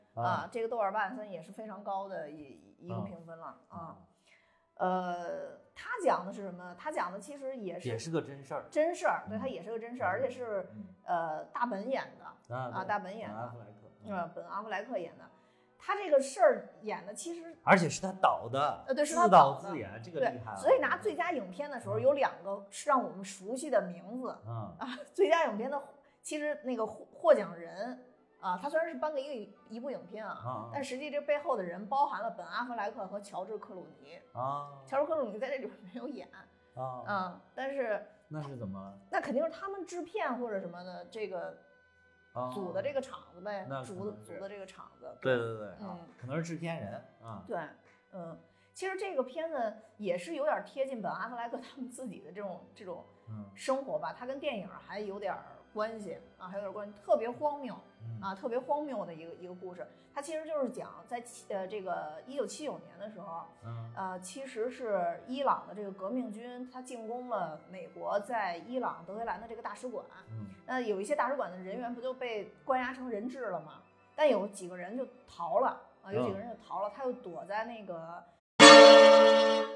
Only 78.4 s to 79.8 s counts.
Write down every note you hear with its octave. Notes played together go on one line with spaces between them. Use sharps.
A3 D4 C#5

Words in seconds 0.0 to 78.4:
啊。啊，这个豆瓣八点三也是非常高的一一个啊评分了啊。呃，他讲的是什么？他讲的其实也是也是个真事儿。真事儿，对他也是个真事儿，而且是嗯。呃大本演的，啊啊大本演的阿弗莱克，嗯。呃本阿弗莱克演的。他这个事儿演的其实而且是他导的，呃对是他导自演，这个厉害了。，所以拿最佳影片的时候有两个是让我们熟悉的名字嗯啊。最佳影片的其实那个获获奖人啊，他虽然是颁给一个一部影片啊，啊但实际这背后的人包含了本阿弗莱克和乔治克鲁尼。啊乔治克鲁尼在这里边没有演啊，嗯，但是那是怎么那肯定是他们制片或者什么的这个啊组的这个场子呗那，组的组的这个场子。对对对啊嗯，可能是制片人啊，对，嗯，其实这个片子也是有点贴近本阿弗莱克他们自己的这种这种嗯生活吧，它跟电影还有点儿关系啊，还有点关系，特别荒谬嗯啊，特别荒谬的一个一个故事。它其实就是讲在七呃这个一九七九年的时候，嗯呃，其实是伊朗的这个革命军，他进攻了美国在伊朗德黑兰的这个大使馆。嗯那有一些大使馆的人员不就被关押成人质了吗？但有几个人就逃了啊，有几个人就逃了，他又躲在那个